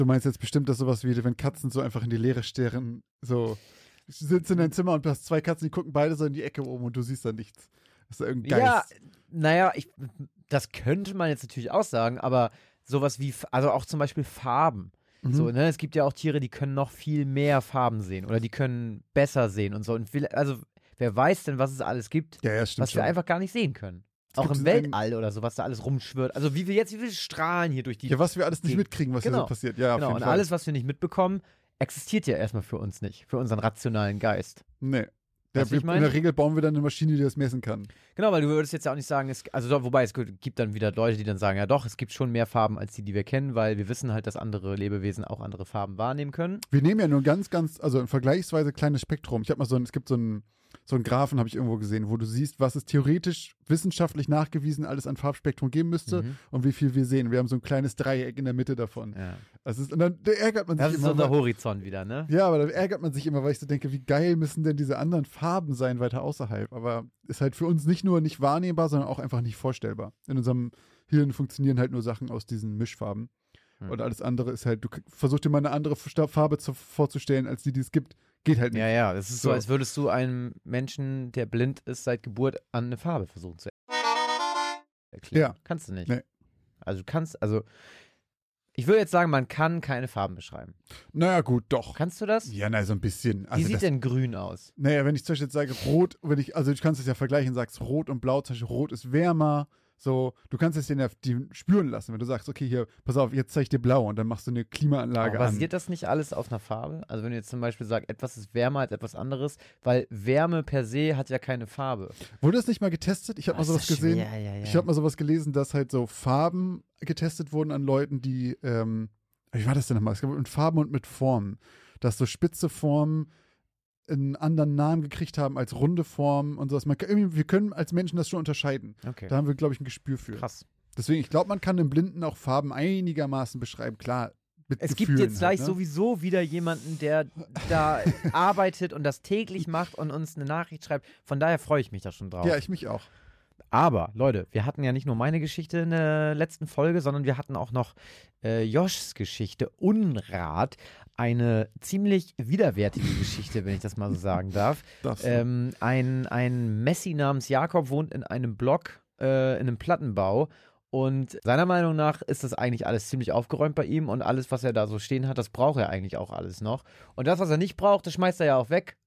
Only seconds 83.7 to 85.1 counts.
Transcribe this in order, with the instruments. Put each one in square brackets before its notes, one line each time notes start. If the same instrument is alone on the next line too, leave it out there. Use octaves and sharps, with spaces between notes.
[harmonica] B3 D#4
A#3 D4
B3 D#4
B3 D#4
D4 F4
D4 F4